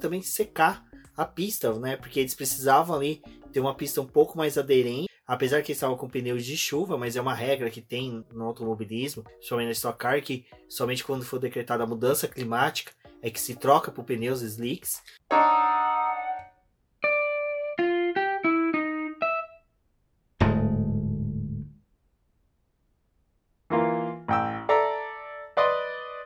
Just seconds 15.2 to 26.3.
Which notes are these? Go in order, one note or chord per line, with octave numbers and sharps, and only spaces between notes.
D4 D#4 C#5 F#5 A#5 D#6 E6
D5
F4
G4
E4
D#4
E5
D1 G#2 G#3 A3
E3 A#3 F4
A1 G5 E6
A4 D5 E5 A#5
B4 D5 D#5 C6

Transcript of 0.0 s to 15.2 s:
também secar a pista, né? Porque eles precisavam ali ter uma pista um pouco mais aderente, apesar que eles estavam com pneus de chuva, mas é uma regra que tem no automobilismo, principalmente na Stock Car, que somente quando for decretada a mudança climática é que se troca por pneus slicks.